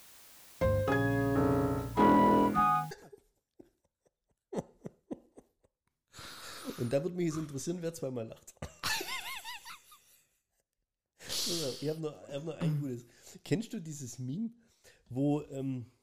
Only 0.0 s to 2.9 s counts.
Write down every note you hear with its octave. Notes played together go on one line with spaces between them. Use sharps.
G1 D2 C5
A#1 C#3 G#4 G#6
F1
E1 C2 G#3 C#4 D4 B5
D#3 B3 F#5 G#5 D#6